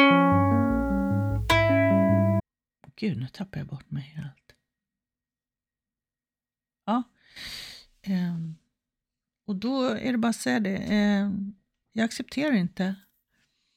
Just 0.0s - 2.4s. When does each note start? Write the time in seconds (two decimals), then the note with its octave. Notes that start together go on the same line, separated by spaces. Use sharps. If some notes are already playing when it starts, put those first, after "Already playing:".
Already playing: C#4
0.11 F3
0.32 G2
0.51 A#3
0.70 A#1
0.90 G3
1.11 G#2
1.30 A#1
1.50 G#2 E4
1.70 C#4
1.91 G3
2.09 G#2